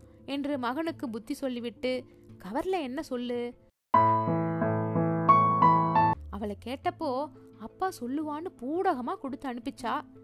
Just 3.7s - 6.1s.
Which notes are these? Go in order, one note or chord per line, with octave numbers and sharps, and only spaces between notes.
A2 B5
E3
A2
E3
A2 C#6
E3 B5
A2 A5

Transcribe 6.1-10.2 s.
அவளை கேட்டப்போ அப்பா சொல்லுவான்னு பூடகமாக கொடுத்து அனுப்பிச்சா?